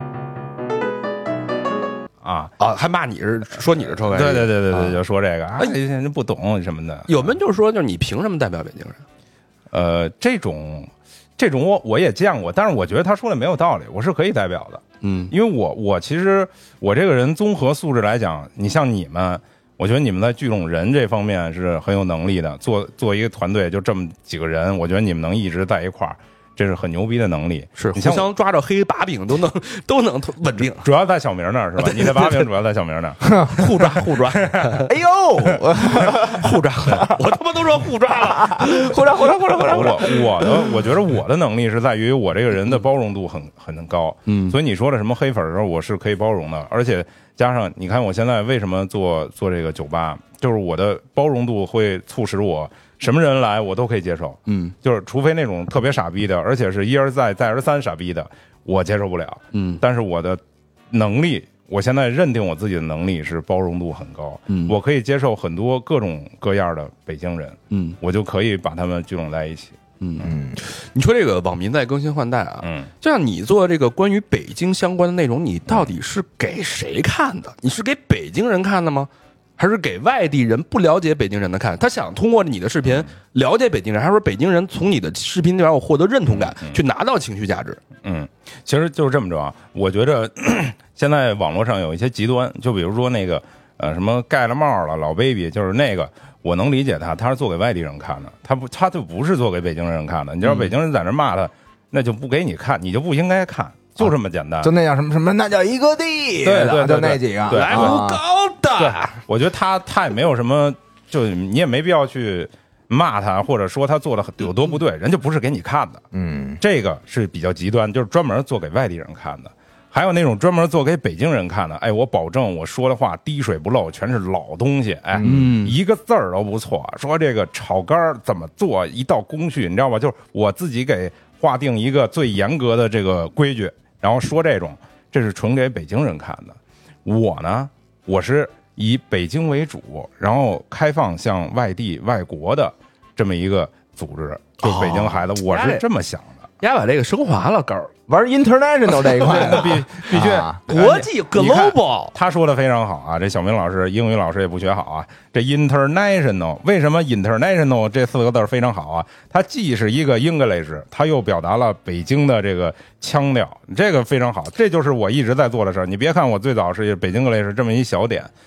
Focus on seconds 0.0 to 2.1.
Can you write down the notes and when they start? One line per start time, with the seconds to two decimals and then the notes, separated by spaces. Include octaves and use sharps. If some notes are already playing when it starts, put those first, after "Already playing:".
Already playing: C#2 B2
0.14 C#2
0.36 C#2
0.58 B2
0.70 A4
0.81 G#3 B4
1.03 G#3 D5
1.26 B1 E5
1.48 B2 D5
1.65 C#5
1.71 G#3
1.82 C#5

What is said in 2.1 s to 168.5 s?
啊。啊，还骂你是说你是臭外地？对对对对对，啊就说这个，哎，人不懂什么的。有没有就是说，就是你凭什么代表北京人？呃，这种这种我我也见过，但是我觉得他说的没有道理，我是可以代表的，嗯因为我我其实我这个人综合素质来讲，你像你们。我觉得你们在聚拢人这方面是很有能力的，做做一个团队就这么几个人，我觉得你们能一直在一块儿，这是很牛逼的能力。是互你像相抓着黑把柄都能都能稳定，主要在小明那儿是吧？你的把柄主要在小明那儿。互抓互抓哎呦，互抓，我他妈都说互抓了。互抓互抓互抓互抓！我我的我觉得我的能力是在于我这个人的包容度很很高，嗯所以你说的什么黑粉的时候，我是可以包容的，而且加上你看我现在为什么做做这个酒吧，就是我的包容度会促使我什么人来我都可以接受，嗯。就是除非那种特别傻逼的，而且是一而再再而三傻逼的，我接受不了。嗯。但是我的能力，我现在认定我自己的能力是包容度很高，嗯。我可以接受很多各种各样的北京人，嗯。我就可以把他们聚拢在一起。嗯，嗯，你说这个网民在更新换代啊，嗯，就像你做这个关于北京相关的内容，你到底是给谁看的？你是给北京人看的吗？还是给外地人不了解北京人的看？他想通过你的视频了解北京人，还是说北京人从你的视频里边我获得认同感，去拿到情绪价值？嗯，其实就是这么着啊。我觉着现在网络上有一些极端，就比如说那个 呃什么盖了帽了老 baby，就是那个 我能理解他，他是做给外地人看的，他不他就不是做给北京人看的。你知道北京人在那骂他，那就不给你看，你就不应该看，就这么简单。就那叫什么什么，那叫一个地，对对对就那几个，对来无啊高对的，，我觉得他他也没有什么，就你也没必要去骂他，或者说他做的有多不对，人家不是给你看的。嗯，这个是比较极端，就是专门做给外地人看的。还有那种专门做给北京人看的，哎，我保证我说的话滴水不漏，全是老东西，哎，嗯一个字儿都不错。说这个炒肝儿怎么做，一道工序，你知道吧？就是我自己给划定一个最严格的这个规矩，然后说这种，这是纯给北京人看的。我呢，我是以北京为主，然后开放向外地、外国的这么一个组织，就是北京孩子，我是这么想的。丫把这个升华了，高儿玩 international 这一块的， 必 必须啊国际 global，他说的非常好啊，这小明老师英语老师也不学好啊。这 international 为什么 international 这四个字非常好啊？它既是一个 English，它又表达了北京的这个腔调，这个非常好。这就是我一直在做的事儿。你别看我最早是北京 English 这么一小点，